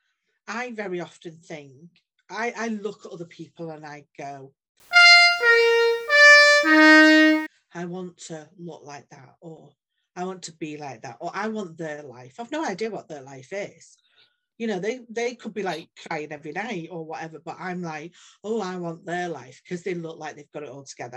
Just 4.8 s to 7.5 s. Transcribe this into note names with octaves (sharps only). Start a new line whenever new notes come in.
F5
A#4
D5
D#4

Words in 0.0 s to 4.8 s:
I very often think, I, I look at other people and I go,